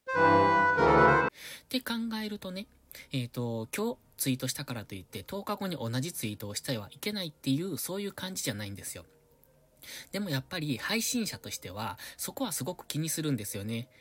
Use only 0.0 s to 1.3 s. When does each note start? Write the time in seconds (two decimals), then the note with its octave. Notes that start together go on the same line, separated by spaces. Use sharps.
0.08 C5
0.14 G2 E3 B4
0.76 D2 C#3 E3 A#4
0.86 A4
0.96 B4
1.07 C5